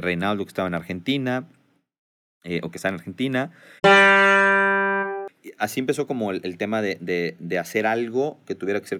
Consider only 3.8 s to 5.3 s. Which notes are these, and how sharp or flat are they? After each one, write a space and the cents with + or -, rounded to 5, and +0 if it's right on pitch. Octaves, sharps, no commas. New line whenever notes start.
G3 +5